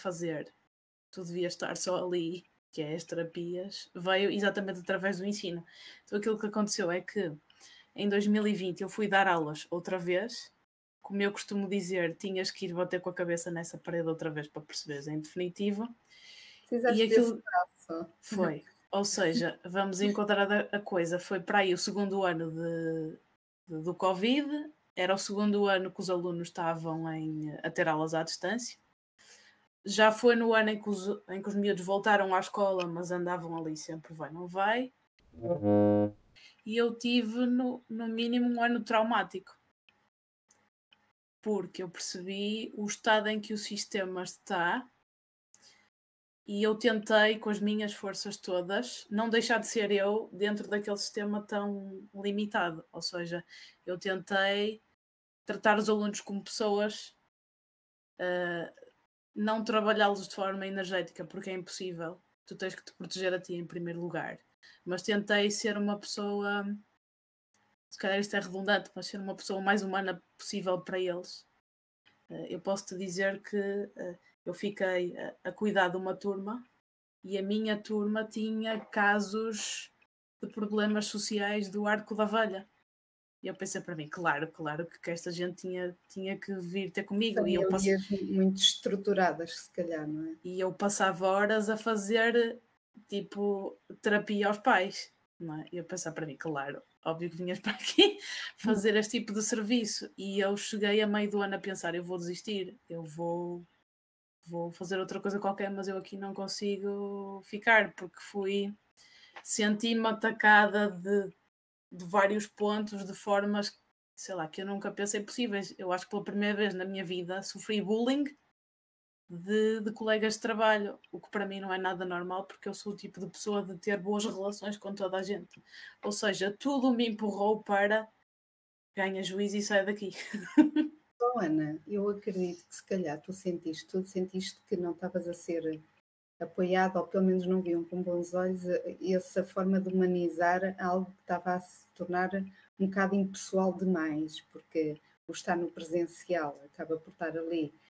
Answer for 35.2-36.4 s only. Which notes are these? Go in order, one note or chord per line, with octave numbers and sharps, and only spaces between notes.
E2
A#2
F3
D3
G#2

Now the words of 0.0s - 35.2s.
fazer, tu devias estar só ali, que é as terapias, veio exatamente através do ensino. Então aquilo que aconteceu é que em 2020 eu fui dar aulas outra vez, como eu costumo dizer, tinhas que ir bater com a cabeça nessa parede outra vez para perceberes em definitivo. Precisaste e aquilo foi. Ou seja, vamos encontrar a coisa. Foi para aí o segundo ano de, de do Covid, era o segundo ano que os alunos estavam em, a ter aulas à distância. Já foi no ano em que, os, em que os miúdos voltaram à escola, mas andavam ali sempre vai, não vai.